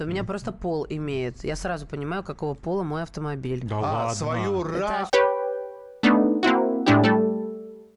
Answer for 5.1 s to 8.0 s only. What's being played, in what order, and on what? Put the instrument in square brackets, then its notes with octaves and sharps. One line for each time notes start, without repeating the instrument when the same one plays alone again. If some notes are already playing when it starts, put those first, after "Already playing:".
[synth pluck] G4 B4 C#5 G5
A3 B3 D4 D#4
A#3 C4 E4 F#4
A2 G#3 D4 E4 G4
G3 A3 A4